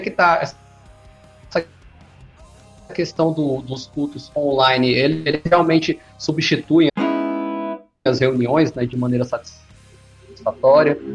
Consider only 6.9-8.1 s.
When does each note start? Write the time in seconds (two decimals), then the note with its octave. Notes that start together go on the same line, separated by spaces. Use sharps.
6.97 G#3 B3 C#4 D#4 E4